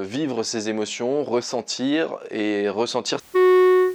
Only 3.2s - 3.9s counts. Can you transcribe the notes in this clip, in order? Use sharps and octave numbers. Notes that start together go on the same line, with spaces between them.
F#4